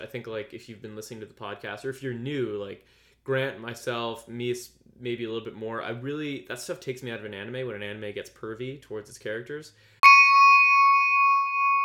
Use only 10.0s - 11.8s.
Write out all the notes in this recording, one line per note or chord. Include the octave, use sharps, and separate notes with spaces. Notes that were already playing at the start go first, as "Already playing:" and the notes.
C#6 C#7 D#7